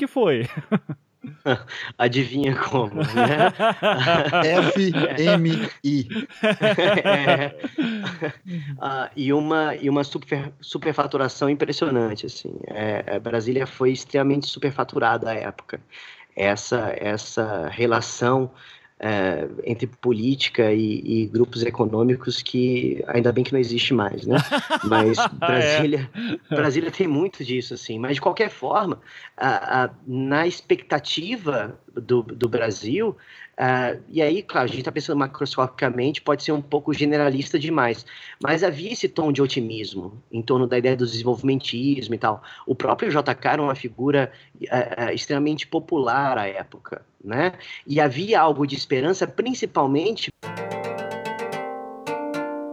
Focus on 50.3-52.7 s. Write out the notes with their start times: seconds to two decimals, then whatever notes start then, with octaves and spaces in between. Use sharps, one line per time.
50.43 A2 F3 A3
50.57 G3 A#3
50.71 A3 C4
50.84 G3 A#3
50.98 A3
51.11 A3
51.25 A3
51.39 G3 A#3
51.52 A3 C4
52.07 A#3 D4
52.34 D4 F4